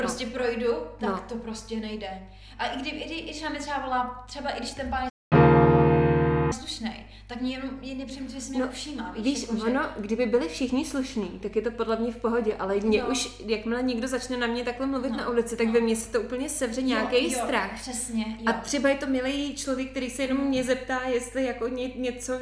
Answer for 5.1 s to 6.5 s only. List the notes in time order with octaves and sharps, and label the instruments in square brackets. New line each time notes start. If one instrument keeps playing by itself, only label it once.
[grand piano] D#2 C#3 F3 A#3